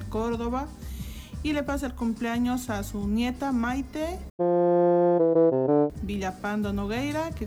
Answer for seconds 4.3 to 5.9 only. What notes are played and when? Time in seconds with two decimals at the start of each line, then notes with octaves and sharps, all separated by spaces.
4.40 F3
5.19 E3
5.35 E3
5.51 C3
5.67 D3